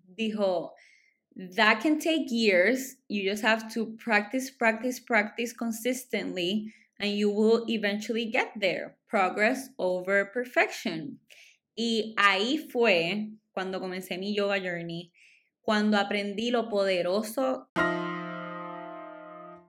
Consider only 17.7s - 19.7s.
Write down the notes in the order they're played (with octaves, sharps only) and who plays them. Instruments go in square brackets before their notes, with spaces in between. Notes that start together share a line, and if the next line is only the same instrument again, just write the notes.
[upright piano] F3 D#4 E5 C6 F6 A#6